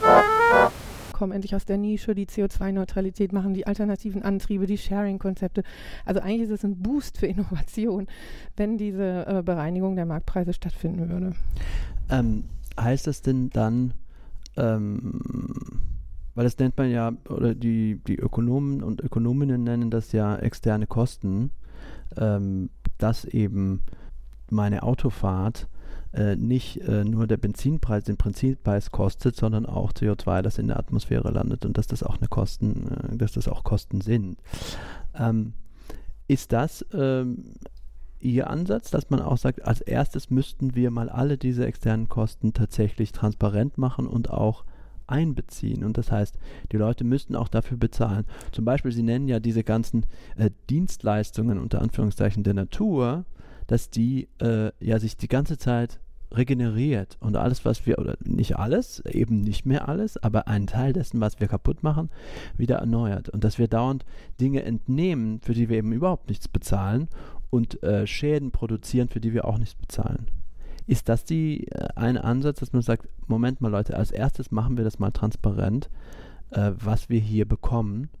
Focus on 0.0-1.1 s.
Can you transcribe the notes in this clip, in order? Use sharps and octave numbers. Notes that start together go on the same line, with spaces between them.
A#2 F3 G#3 B3 A4
G#4
A4
A#4
B2 G3 A#3 B4